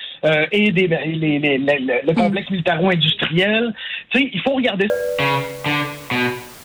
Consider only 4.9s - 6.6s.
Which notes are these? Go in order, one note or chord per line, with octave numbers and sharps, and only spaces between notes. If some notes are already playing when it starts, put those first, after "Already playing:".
Already playing: B4 D5
C#3
D3
B2